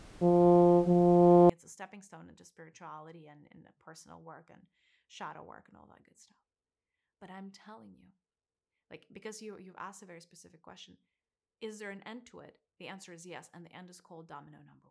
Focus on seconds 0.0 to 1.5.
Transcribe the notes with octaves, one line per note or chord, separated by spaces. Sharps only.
F3
F3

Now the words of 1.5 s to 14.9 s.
it's a stepping stone into spirituality and, and personal work and shadow work and all that good stuff but i'm telling you like because you you've asked a very specific question is there an end to it? The answer is yes and the end is called domino number